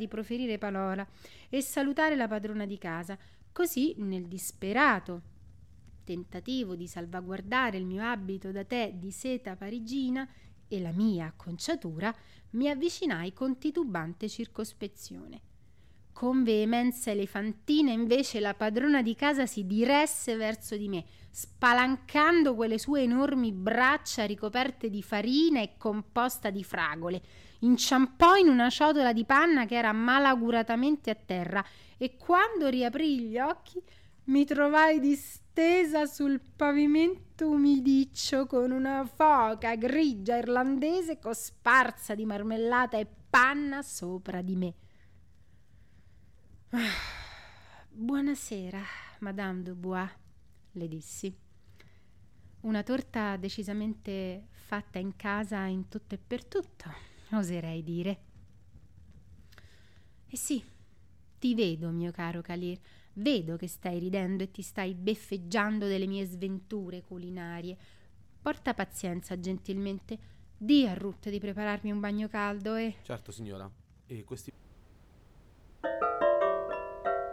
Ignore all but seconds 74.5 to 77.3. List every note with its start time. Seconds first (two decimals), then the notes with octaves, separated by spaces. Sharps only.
75.84 E4 C5 C#5 D#5 E5
76.01 A4 B4 F5 G#5
76.21 F4 B4 D5 E5 B5 C6
76.41 G4 C#5 E5 B5 D6
76.69 B4 D#5 B5
77.05 G4 B4 C#5 E5 F5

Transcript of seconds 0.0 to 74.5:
di proferire parola e salutare la padrona di casa. Così, nel disperato tentativo di salvaguardare il mio abito da tè di seta parigina e la mia acconciatura, mi avvicinai con titubante circospezione. Con veemenza elefantina invece la padrona di casa si diresse verso di me, spalancando quelle sue enormi braccia ricoperte di farina e composta di fragole. Inciampò in una ciotola di panna che era malauguratamente a terra e quando riaprì gli occhi mi trovai distesa sul pavimento umidiccio con una foca grigia irlandese cosparsa di marmellata e panna sopra di me. Ah, buonasera, Madame Dubois, le dissi. Una torta decisamente fatta in casa in tutto e per tutto, oserei dire. E sì, ti vedo, mio caro Calir, vedo che stai ridendo e ti stai beffeggiando delle mie sventure culinarie. Porta pazienza, gentilmente. Dì a Ruth di prepararmi un bagno caldo e. Certo, signora. E questi